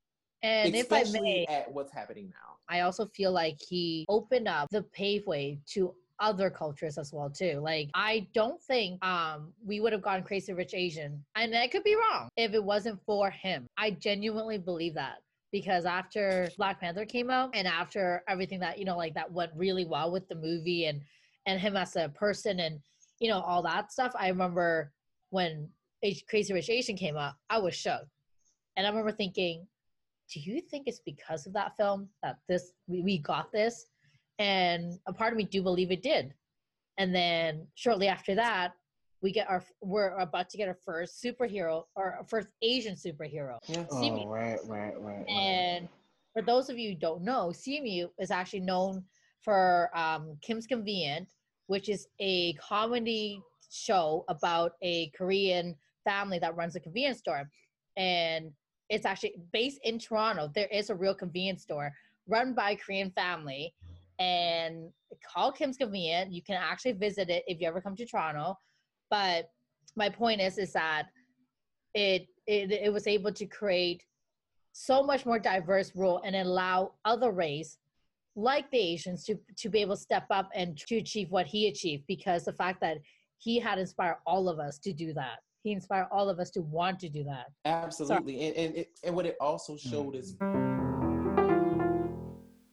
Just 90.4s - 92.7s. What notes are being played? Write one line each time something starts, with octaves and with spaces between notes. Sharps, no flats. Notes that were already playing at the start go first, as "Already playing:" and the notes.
Already playing: G3
C3
E1
E2
G3
G4
E3 F4
E1
F4